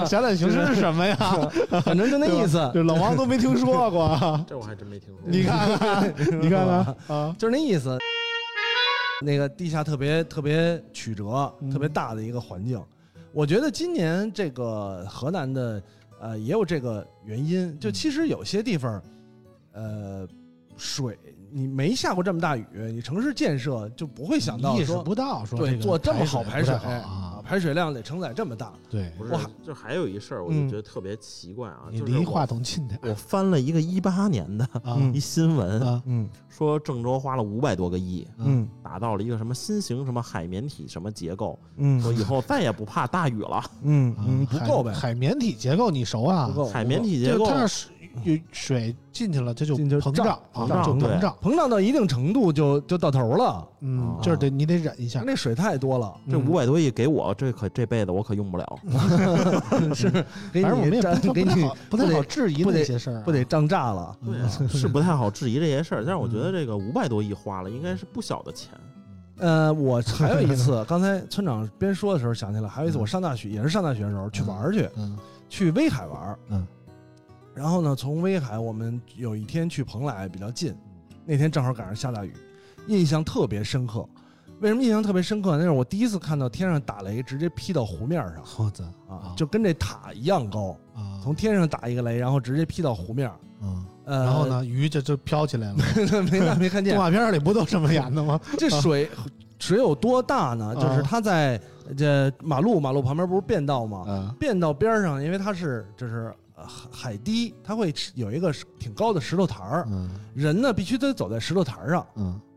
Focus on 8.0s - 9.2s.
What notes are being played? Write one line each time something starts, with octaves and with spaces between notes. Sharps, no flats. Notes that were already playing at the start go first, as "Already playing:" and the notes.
Already playing: A#4
G#4
A#4
B4
C#5
B4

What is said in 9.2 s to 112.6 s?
那个地下特别特别曲折、嗯特别大的一个环境。我觉得今年这个河南的呃也有这个原因，就其实有些地方，呃，水你没下过这么大雨，你城市建设就不会想到意识说不到说对这个做这么好排水排不太好啊，排水量得承载这么大。对，不是哇，就还有一事儿，我就嗯觉得特别奇怪啊，你就是我离话筒近点。我翻了一个一八年的一新闻，啊，嗯。说郑州花了五百多个亿，嗯。打造了一个什么新型什么海绵体什么结构，嗯。说以后再也不怕大雨了。嗯啊嗯，不够呗，海海绵体结构你熟啊？不够海绵体结就构，它是有水进去了，它就膨胀胀啊，就膨胀膨胀。膨胀到一定程度就就到头了，嗯啊，就是得你得忍一下。那水太多了，这五百多亿给我，这可这辈子我可用不了。是给反正我们你给你不太好不太好质疑那些事儿啊，不得胀炸了。对啊， 是不太好质疑这些事儿，但是我觉得这个五百多亿花了，应该是不小的钱。呃，我还有一次，刚才村长边说的时候想起来，还有一次我上大学，也是上大学的时候去玩儿去，嗯去威海玩儿。嗯，然后呢，从威海我们有一天去蓬莱比较近，那天正好赶上下大雨，印象特别深刻。为什么印象特别深刻？那是我第一次看到天上打雷直接劈到湖面上好的啊，就跟这塔一样高，啊，从天上打一个雷，然后直接劈到湖面。嗯，呃，然后？呢，鱼就就飘起来了。没 看没看见动，画片里不都这么演的吗？这水水有多大呢？就是它在这马路马路旁边不是便道吗？嗯便道边上，因为它是就是呃海海堤，它会有一个挺高的石头台儿，嗯人呢必须得走在石头台儿上，嗯